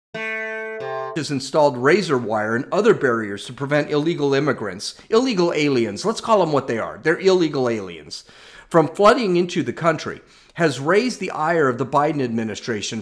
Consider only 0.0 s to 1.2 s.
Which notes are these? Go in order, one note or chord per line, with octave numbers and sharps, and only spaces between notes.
A3
C3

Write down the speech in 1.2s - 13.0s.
has installed razor wire and other barriers to prevent illegal immigrants, illegal aliens, let's call them what they are, they're illegal aliens, from flooding into the country, has raised the ire of the Biden administration